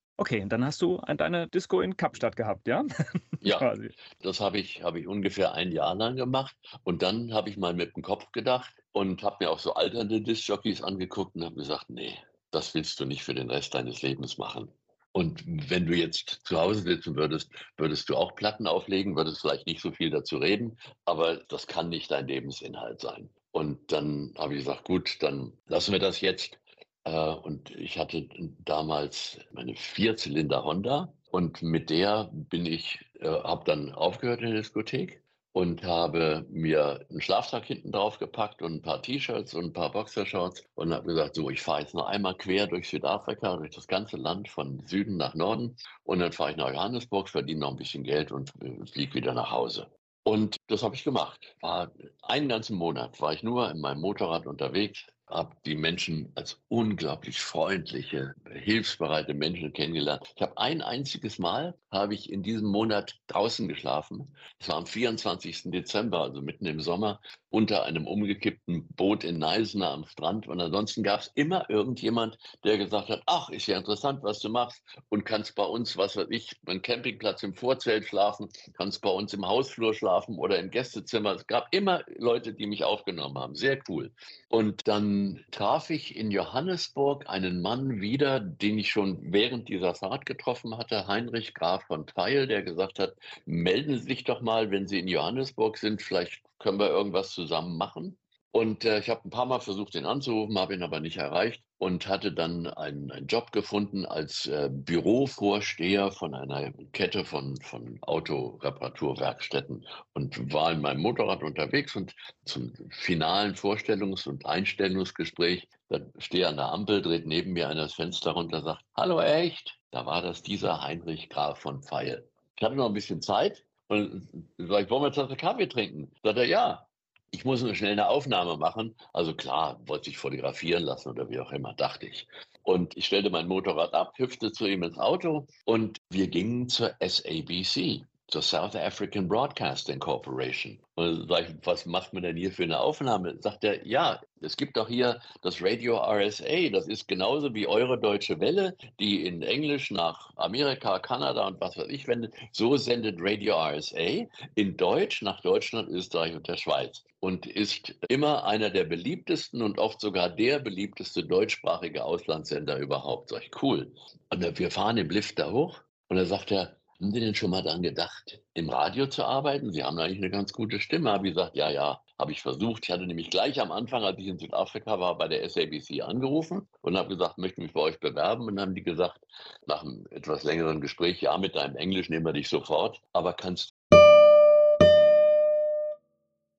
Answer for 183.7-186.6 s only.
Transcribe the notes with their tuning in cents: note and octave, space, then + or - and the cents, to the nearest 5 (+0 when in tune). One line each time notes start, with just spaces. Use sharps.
D5 +25
D5 +45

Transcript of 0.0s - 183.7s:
Okay, und dann hast du deine Disco in Kapstadt gehabt, ja? Ja, das habe ich, hab ich ungefähr ein Jahr lang gemacht. Und dann habe ich mal mit dem Kopf gedacht und habe mir auch so alternde Disc-Jockeys angeguckt und habe gesagt, nee, das willst du nicht für den Rest deines Lebens machen. Und wenn du jetzt zu Hause sitzen würdest, würdest du auch Platten auflegen, würdest vielleicht nicht so viel dazu reden, aber das kann nicht dein Lebensinhalt sein. Und dann habe ich gesagt, gut, dann lassen wir das jetzt. Äh, und ich hatte damals meine Vierzylinder Honda. Und mit der bin ich, äh, habe dann aufgehört in der Diskothek und habe mir einen Schlafsack hinten drauf gepackt und ein paar T-Shirts und ein paar Boxershorts und habe gesagt, so, ich fahre jetzt noch einmal quer durch Südafrika, durch das ganze Land von Süden nach Norden und dann fahre ich nach Johannesburg, verdiene noch ein bisschen Geld und äh, fliege wieder nach Hause. Und das habe ich gemacht. War einen ganzen Monat war ich nur in meinem Motorrad unterwegs, habe die Menschen als unglaublich freundliche, hilfsbereite Menschen kennengelernt. Ich habe ein einziges Mal, habe ich in diesem Monat draußen geschlafen. Es war am 24. Dezember, also mitten im Sommer, unter einem umgekippten Boot in Neisner am Strand. Und ansonsten gab es immer irgendjemand, der gesagt hat, ach, ist ja interessant, was du machst und kannst bei uns, was weiß ich, einen Campingplatz im Vorzelt schlafen, kannst bei uns im Hausflur schlafen oder im Gästezimmer. Es gab immer Leute, die mich aufgenommen haben. Sehr cool. Und dann traf ich in Johannesburg einen Mann wieder, den ich schon während dieser Fahrt getroffen hatte, Heinrich Graf von Pfeil, der gesagt hat, melden Sie sich doch mal, wenn Sie in Johannesburg sind, vielleicht können wir irgendwas zusammen machen. Und äh, ich habe ein paar Mal versucht, ihn anzurufen, habe ihn aber nicht erreicht und hatte dann einen, einen Job gefunden als äh, Bürovorsteher von einer Kette von, von Autoreparaturwerkstätten und war in meinem Motorrad unterwegs und zum finalen Vorstellungs- und Einstellungsgespräch, da stehe an der Ampel, dreht neben mir einer das Fenster runter, sagt, hallo echt, da war das dieser Heinrich Graf von Pfeil. Ich hatte noch ein bisschen Zeit und sag ich, wollen wir eine Tasse Kaffee trinken? Sagt er, ja ich muss nur schnell eine Aufnahme machen. Also klar, wollte sich fotografieren lassen oder wie auch immer, dachte ich. Und ich stellte mein Motorrad ab, hüpfte zu ihm ins Auto und wir gingen zur SABC zur South African Broadcasting Corporation. Und sag ich, was macht man denn hier für eine Aufnahme? Sagt er, ja, es gibt doch hier das Radio RSA, das ist genauso wie eure deutsche Welle, die in Englisch nach Amerika, Kanada und was weiß ich wendet. So sendet Radio RSA in Deutsch nach Deutschland, Österreich und der Schweiz und ist immer einer der beliebtesten und oft sogar der beliebteste deutschsprachige Auslandssender überhaupt. Sag ich, cool. Und wir fahren im Lift da hoch und da sagt er, haben Sie denn schon mal daran gedacht, im Radio zu arbeiten? Sie haben eigentlich eine ganz gute Stimme. Habe ich gesagt, ja, ja, habe ich versucht. Ich hatte nämlich gleich am Anfang, als ich in Südafrika war, bei der SABC angerufen und habe gesagt, möchte mich bei euch bewerben. Und dann haben die gesagt, nach einem etwas längeren Gespräch, ja, mit deinem Englisch nehmen wir dich sofort, aber kannst